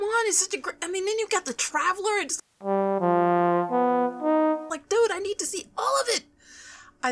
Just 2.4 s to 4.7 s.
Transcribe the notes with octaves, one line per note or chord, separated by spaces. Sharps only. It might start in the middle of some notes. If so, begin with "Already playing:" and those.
G3
F3
B3
D#4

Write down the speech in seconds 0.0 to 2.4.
on, it's such a great, I mean, then you've got the Traveler. It's